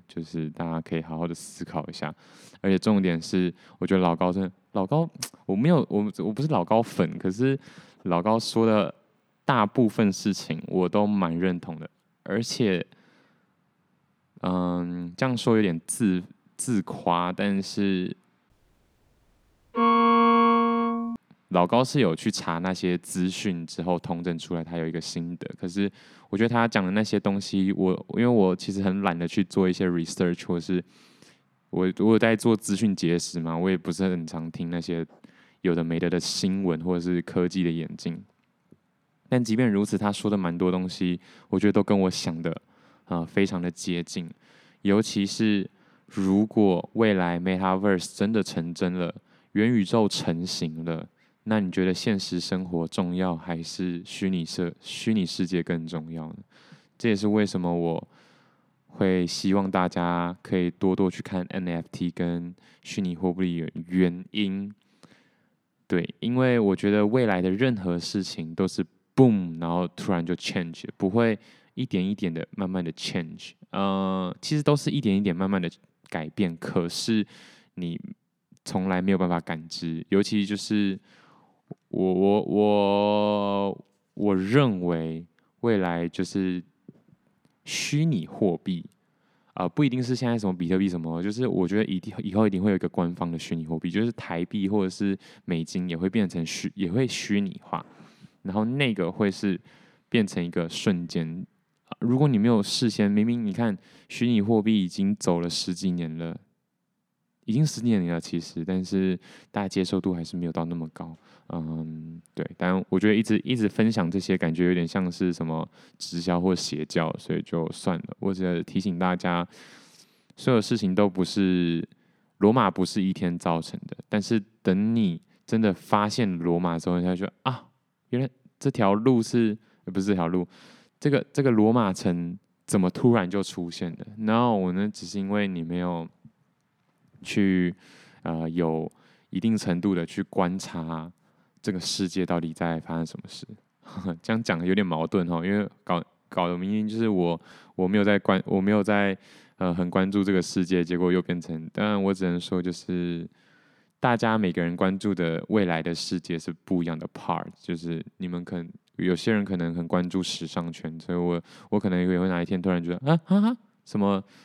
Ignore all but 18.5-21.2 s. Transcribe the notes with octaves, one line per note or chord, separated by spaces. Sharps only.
A#3 C#6